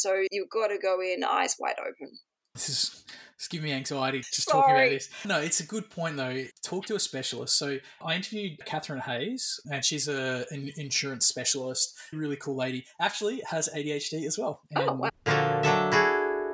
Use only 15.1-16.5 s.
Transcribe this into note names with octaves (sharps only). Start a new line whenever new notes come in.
A#2 D3 F3 A#3 F#4 A4
F#3 D4 A4 E5
E4 F#4 G#4 A4